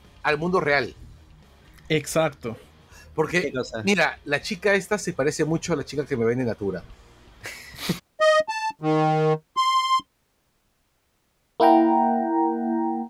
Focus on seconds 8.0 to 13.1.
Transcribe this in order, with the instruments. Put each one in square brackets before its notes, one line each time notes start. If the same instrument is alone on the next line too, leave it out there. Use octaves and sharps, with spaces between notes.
[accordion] D#5
A5
D#3
C6
[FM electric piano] A#3 E4 F#5 G5 A#5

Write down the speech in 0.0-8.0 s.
al mundo real. Exacto. ¿Qué Porque, mira, la chica esta se parece mucho a la chica que me vende Natura.